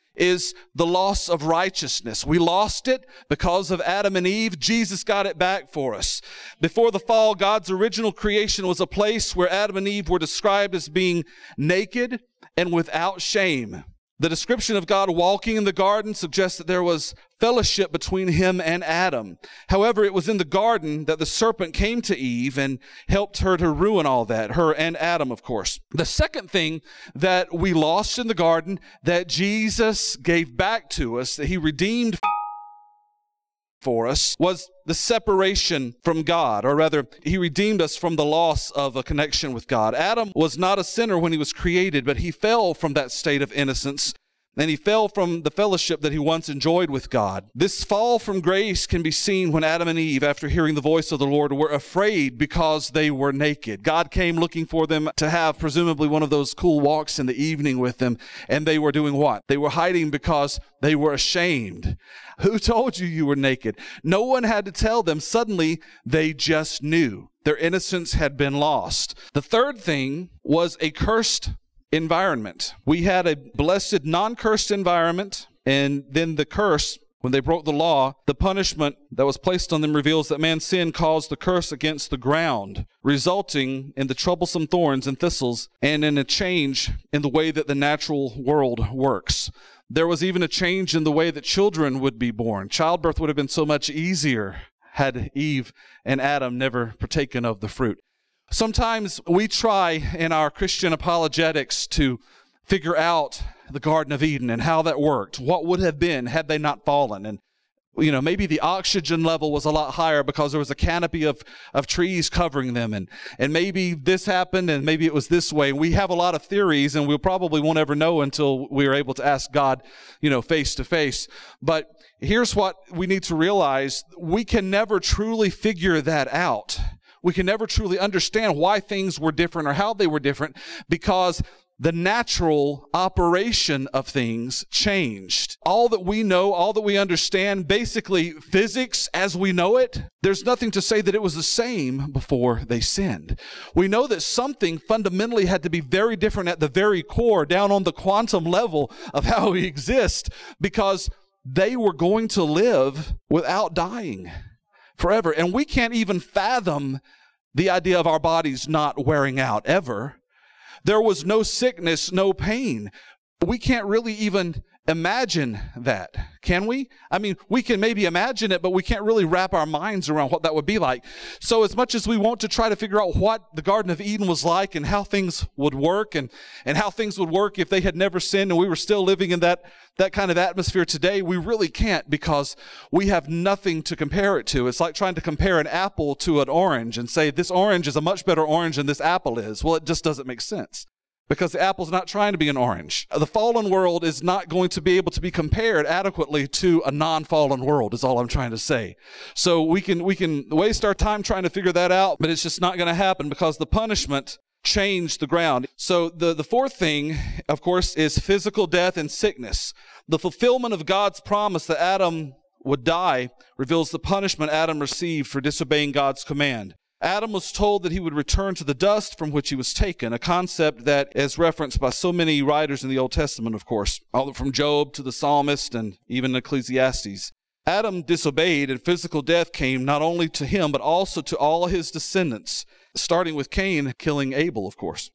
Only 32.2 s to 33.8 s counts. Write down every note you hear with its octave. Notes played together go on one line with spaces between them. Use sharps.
G#5 A#5 D#6 D#7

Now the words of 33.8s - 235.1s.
for us, was the separation from God, or rather, he redeemed us from the loss of a connection with God. Adam was not a sinner when he was created, but he fell from that state of innocence and he fell from the fellowship that he once enjoyed with God. This fall from grace can be seen when Adam and Eve, after hearing the voice of the Lord, were afraid because they were naked. God came looking for them to have presumably one of those cool walks in the evening with them. And they were doing what? They were hiding because they were ashamed. Who told you you were naked? No one had to tell them. Suddenly they just knew. Their innocence had been lost. The third thing was a cursed environment. We had a blessed, non-cursed environment, and then the curse when they broke the law, the punishment that was placed on them reveals that man's sin caused the curse against the ground, resulting in the troublesome thorns and thistles and in a change in the way that the natural world works. There was even a change in the way that children would be born. Childbirth would have been so much easier had Eve and Adam never partaken of the fruit. Sometimes we try in our Christian apologetics to figure out the Garden of Eden and how that worked. What would have been had they not fallen? And, you know, maybe the oxygen level was a lot higher because there was a canopy of, of trees covering them. And, and maybe this happened and maybe it was this way. We have a lot of theories and we probably won't ever know until we are able to ask God, you know, face to face. But here's what we need to realize. We can never truly figure that out we can never truly understand why things were different or how they were different because the natural operation of things changed. All that we know, all that we understand, basically physics as we know it, there's nothing to say that it was the same before they sinned. We know that something fundamentally had to be very different at the very core, down on the quantum level of how we exist, because they were going to live without dying forever. And we can't even fathom the idea of our bodies not wearing out ever. There was no sickness, no pain. We can't really even imagine that, can we? I mean, we can maybe imagine it, but we can't really wrap our minds around what that would be like. So as much as we want to try to figure out what the Garden of Eden was like and how things would work and, and how things would work if they had never sinned and we were still living in that, that kind of atmosphere today, we really can't because we have nothing to compare it to. It's like trying to compare an apple to an orange and say this orange is a much better orange than this apple is. Well, it just doesn't make sense because the apple's not trying to be an orange. The fallen world is not going to be able to be compared adequately to a non-fallen world is all I'm trying to say. So we can, we can waste our time trying to figure that out, but it's just not going to happen because the punishment changed the ground. So the, the fourth thing, of course, is physical death and sickness. The fulfillment of God's promise that Adam would die reveals the punishment Adam received for disobeying God's command. Adam was told that he would return to the dust from which he was taken, a concept that is referenced by so many writers in the Old Testament, of course, all from Job to the psalmist and even Ecclesiastes. Adam disobeyed and physical death came not only to him, but also to all his descendants, starting with Cain killing Abel, of course.